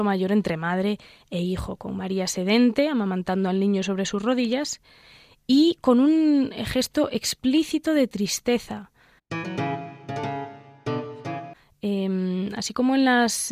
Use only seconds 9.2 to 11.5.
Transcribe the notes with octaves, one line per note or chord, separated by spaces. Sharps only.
E3
F#3
C#3 E3
C#3
D3
C#3
B2 D3
C#3 E3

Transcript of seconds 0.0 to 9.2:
mayor entre madre e hijo, con María sedente, amamantando al niño sobre sus rodillas, y con un gesto explícito de tristeza.